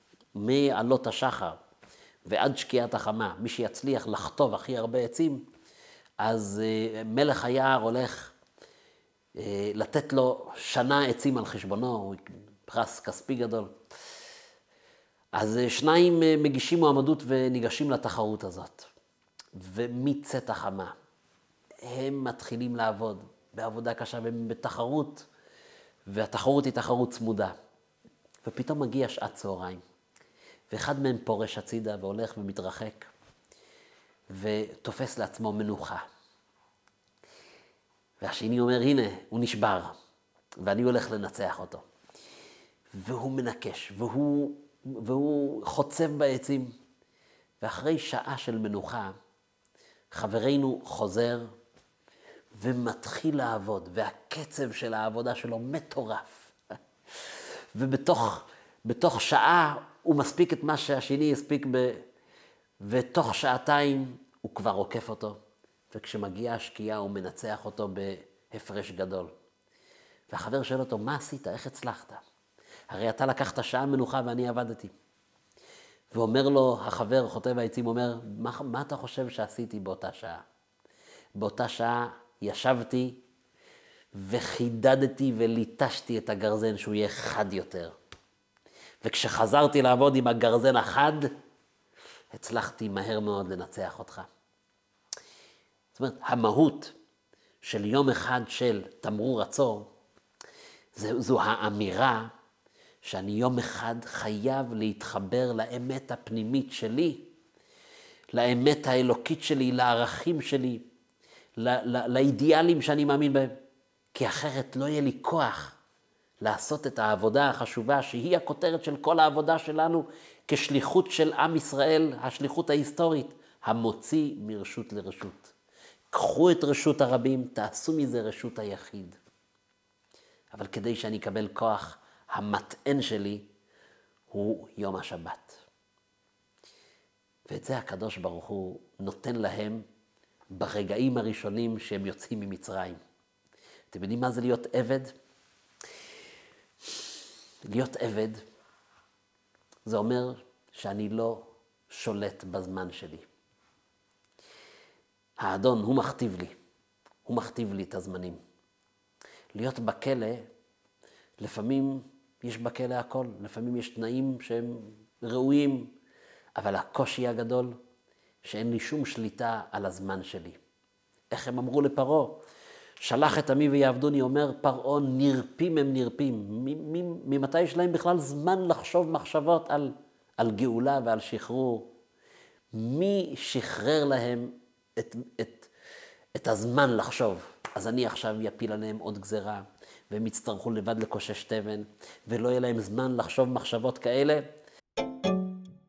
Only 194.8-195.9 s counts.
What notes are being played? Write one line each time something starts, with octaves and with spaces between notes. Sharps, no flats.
C4 E4 F4 A4 C5
F#3 G#3 D#4 D5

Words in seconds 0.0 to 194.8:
מעלות השחר ועד שקיעת החמה, מי שיצליח לחטוב הכי הרבה עצים, אז אה, מלך היער הולך אה, לתת לו שנה עצים על חשבונו, פרס כספי גדול. אז אה, שניים מגישים מועמדות וניגשים לתחרות הזאת. ומצאת החמה, הם מתחילים לעבוד בעבודה קשה והם בתחרות, והתחרות היא תחרות צמודה. ופתאום מגיע שעת צהריים, ואחד מהם פורש הצידה והולך ומתרחק. ותופס לעצמו מנוחה. והשני אומר, הנה, הוא נשבר, ואני הולך לנצח אותו. והוא מנקש, והוא, והוא חוצב בעצים. ואחרי שעה של מנוחה, חברנו חוזר ומתחיל לעבוד, והקצב של העבודה שלו מטורף. ובתוך בתוך שעה הוא מספיק את מה שהשני הספיק, ב... ותוך שעתיים הוא כבר עוקף אותו, וכשמגיעה השקיעה הוא מנצח אותו בהפרש גדול. והחבר שואל אותו, מה עשית? איך הצלחת? הרי אתה לקחת שעה מנוחה ואני עבדתי. ואומר לו החבר, חוטב העצים, אומר, מה, מה אתה חושב שעשיתי באותה שעה? באותה שעה ישבתי וחידדתי וליטשתי את הגרזן שהוא יהיה חד יותר. וכשחזרתי לעבוד עם הגרזן החד, הצלחתי מהר מאוד לנצח אותך. זאת אומרת, המהות של יום אחד של תמרור עצור, זו האמירה שאני יום אחד חייב להתחבר לאמת הפנימית שלי, לאמת האלוקית שלי, לערכים שלי, לאידיאלים שאני מאמין בהם, כי אחרת לא יהיה לי כוח לעשות את העבודה החשובה, שהיא הכותרת של כל העבודה שלנו כשליחות של עם ישראל, השליחות ההיסטורית, המוציא מרשות לרשות. קחו את רשות הרבים, תעשו מזה רשות היחיד. אבל כדי שאני אקבל כוח, המטען שלי הוא יום השבת. ואת זה הקדוש ברוך הוא נותן להם ברגעים הראשונים שהם יוצאים ממצרים. אתם יודעים מה זה להיות עבד? להיות עבד, זה אומר שאני לא שולט בזמן שלי. האדון, הוא מכתיב לי, הוא מכתיב לי את הזמנים. להיות בכלא, לפעמים יש בכלא הכל, לפעמים יש תנאים שהם ראויים, אבל הקושי הגדול, שאין לי שום שליטה על הזמן שלי. איך הם אמרו לפרעה? שלח את עמי ויעבדוני, אומר פרעה, נרפים הם נרפים. ממתי יש להם בכלל זמן לחשוב מחשבות על, על גאולה ועל שחרור? מי שחרר להם את, את, את הזמן לחשוב? אז אני עכשיו אפיל עליהם עוד גזרה, והם יצטרכו לבד לקושש תבן, ולא יהיה להם זמן לחשוב מחשבות כאלה,